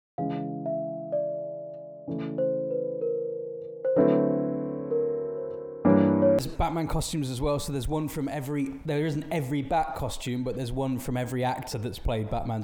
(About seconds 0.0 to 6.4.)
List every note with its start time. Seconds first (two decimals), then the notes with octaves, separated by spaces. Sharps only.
0.18 C#3 E3 G#3 F5
0.66 E5
1.12 D5
2.07 C#3 E3 A3
2.38 C5
2.71 B4
3.01 A#4
3.85 C5
3.96 D3 F#3 A3 C4 E4 B4
4.91 A#4
5.37 C5
5.85 G2 E3 G3 A#3 D4 C#5
6.22 C#5